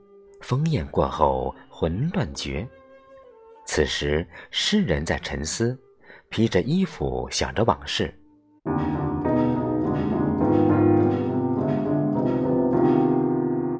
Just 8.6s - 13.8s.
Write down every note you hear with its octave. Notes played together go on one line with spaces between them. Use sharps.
F1 D#2 D3
F1 D#2 D3
B1 B2 B3 D#4 G#4
B1 B2 B3 D#4 G#4
F1 D#2 D3 G#3
F1 D#2 D3 G#3
G#2 D#3 B3 F4
G#2 D#3 B3 F4
C3 G3 B3
C3 G3 B3
G1 G2 D3 G#3
G1 G2 D3 G#3
C2 C3 F3 B3 D#4
C2 C3 F3 B3 D#4
D2 C3 D#3 B3 F4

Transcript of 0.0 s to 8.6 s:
风雁过后魂断绝。此时，诗人在沉思，披着衣服想着往事。